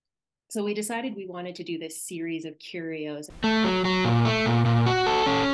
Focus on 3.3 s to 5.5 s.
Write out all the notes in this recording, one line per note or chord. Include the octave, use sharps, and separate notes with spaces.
A3
F#3
F#3
A#2
A3
A#2
A#2
F#4
A4
C#4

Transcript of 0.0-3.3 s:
so we decided we wanted to do this series of curios